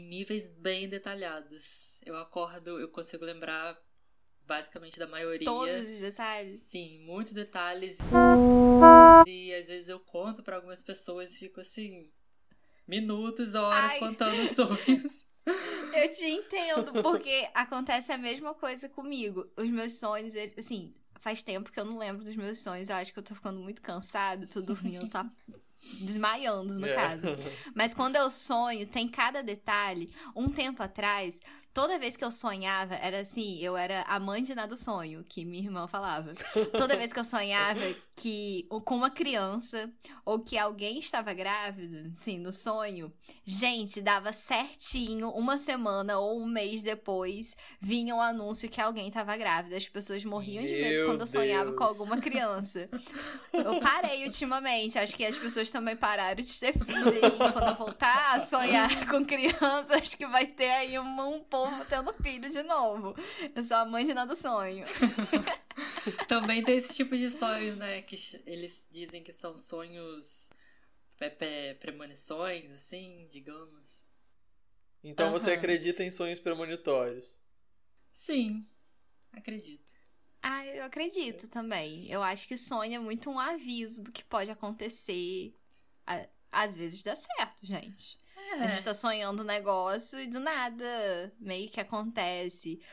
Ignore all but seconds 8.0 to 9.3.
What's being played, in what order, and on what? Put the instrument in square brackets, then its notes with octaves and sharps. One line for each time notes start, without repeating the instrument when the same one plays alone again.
[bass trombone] B3 [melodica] F4
[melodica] E4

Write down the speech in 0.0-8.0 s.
níveis bem detalhados. Eu acordo, eu consigo lembrar basicamente da maioria. Todos os detalhes. Sim, muitos detalhes